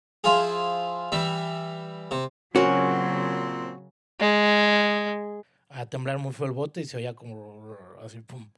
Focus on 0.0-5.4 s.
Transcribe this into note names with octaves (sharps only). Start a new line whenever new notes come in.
F3 E4 F4 G#4
E3 G3 E5
C3
A#2 C#3 F#3 C4 C#4 F#4 A#4
G#3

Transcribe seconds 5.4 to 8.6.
a temblar muy feo el bote y se oía como así, pum.